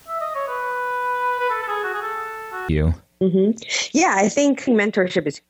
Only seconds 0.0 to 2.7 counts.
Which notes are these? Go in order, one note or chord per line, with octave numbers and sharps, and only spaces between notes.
E5
D#5
C#5
B4
B4
A4
A4
G#4
F#4
G#4
A4
F#4